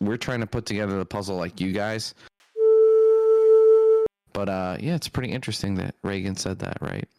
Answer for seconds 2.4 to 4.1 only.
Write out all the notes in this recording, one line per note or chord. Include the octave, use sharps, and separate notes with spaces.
A4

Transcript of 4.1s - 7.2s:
But uh, yeah, it's pretty interesting that Reagan said that, right?